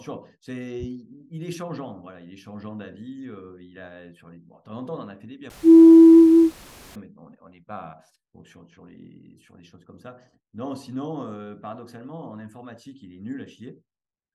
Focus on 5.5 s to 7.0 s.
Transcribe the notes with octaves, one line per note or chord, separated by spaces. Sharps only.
E4